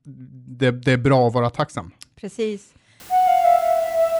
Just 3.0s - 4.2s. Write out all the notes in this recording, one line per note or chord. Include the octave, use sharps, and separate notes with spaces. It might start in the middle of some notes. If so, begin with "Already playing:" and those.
F#5
F5
E5